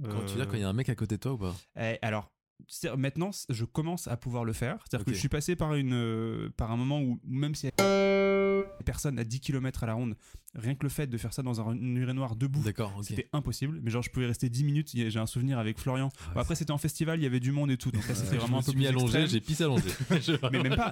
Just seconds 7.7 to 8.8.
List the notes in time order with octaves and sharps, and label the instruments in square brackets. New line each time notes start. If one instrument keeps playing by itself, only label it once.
[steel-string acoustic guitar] G3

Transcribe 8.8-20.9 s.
a personne à 10 km à la ronde, rien que le fait de faire ça dans un, urinoir debout, c'était impossible. Mais genre, je pouvais rester 10 minutes. J'ai un souvenir avec Florian. Ah, Bon, après, c'était en festival, il y avait du monde et tout. Donc là, c'était vraiment un peu plus allongé, j'ai pissé allongé. Mais même pas.